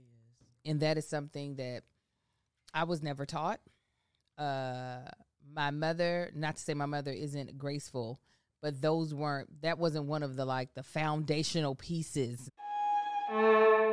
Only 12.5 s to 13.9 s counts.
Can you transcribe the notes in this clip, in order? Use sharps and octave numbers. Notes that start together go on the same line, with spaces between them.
G#5
A3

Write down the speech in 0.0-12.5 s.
is. And that is something that I was never taught. Uh my mother, not to say my mother isn't graceful, but those weren't that wasn't one of the like the foundational pieces